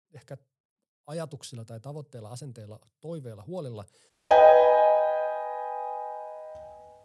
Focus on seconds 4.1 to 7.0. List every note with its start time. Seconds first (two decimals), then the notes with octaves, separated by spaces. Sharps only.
4.31 B4 D#5 G5 G#5 A#5